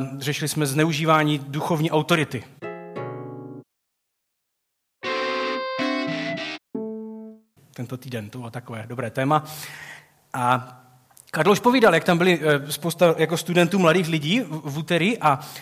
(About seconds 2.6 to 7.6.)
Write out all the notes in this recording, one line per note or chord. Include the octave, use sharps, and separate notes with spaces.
F3 G#4 E5
B2 D3 C#4
B3 C4 F#4 A4 C5
C4 D4 F#4 E5 C#7
E2 A3
D#4 G4
A3